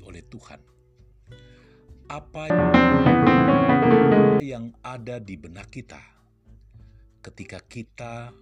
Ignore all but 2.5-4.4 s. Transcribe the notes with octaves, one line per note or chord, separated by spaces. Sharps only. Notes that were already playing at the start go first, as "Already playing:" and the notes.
Already playing: F3 F#3 D4
E2
E2 C4
C#3
E3 B3
A2
C4
E3
C#4
E3
C#3 B3
E3 A#3
A3
C#3
G#3
C#3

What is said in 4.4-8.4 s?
yang ada di benak kita ketika kita